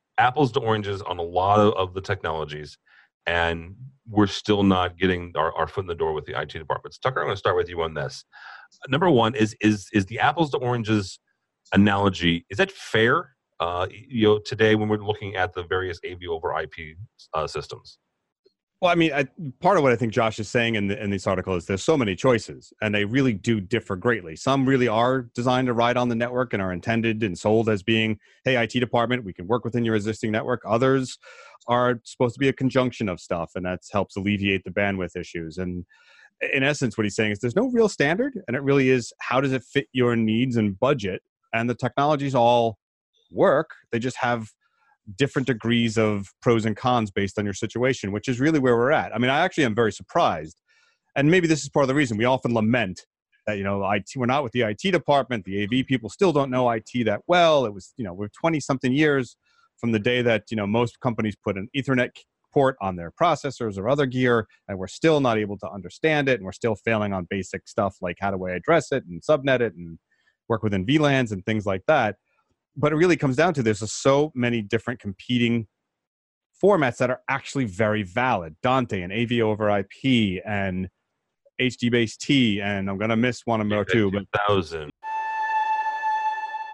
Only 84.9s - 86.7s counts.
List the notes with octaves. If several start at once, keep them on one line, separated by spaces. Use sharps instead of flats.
A5
A5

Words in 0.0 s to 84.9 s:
apples to oranges on a lot of, of the technologies, and we're still not getting our, our foot in the door with the IT departments. Tucker, I'm going to start with you on this. Number one is is is the apples to oranges analogy is that fair? Uh, you know, today when we're looking at the various AV over IP uh, systems. Well, I mean, I, part of what I think Josh is saying in, the, in this article is there's so many choices, and they really do differ greatly. Some really are designed to ride on the network and are intended and sold as being, "Hey, IT department, we can work within your existing network." Others are supposed to be a conjunction of stuff, and that helps alleviate the bandwidth issues. And in essence, what he's saying is there's no real standard, and it really is how does it fit your needs and budget. And the technologies all work; they just have different degrees of pros and cons based on your situation, which is really where we're at. I mean, I actually am very surprised. And maybe this is part of the reason we often lament that, you know, IT, we're not with the IT department. The AV people still don't know IT that well. It was, you know, we're 20 something years from the day that, you know, most companies put an Ethernet port on their processors or other gear, and we're still not able to understand it. And we're still failing on basic stuff like how do I address it and subnet it and work within VLANs and things like that but it really comes down to there's so many different competing formats that are actually very valid. Dante and AV over IP and HDBaseT, and I'm gonna miss one of or two, but thousand.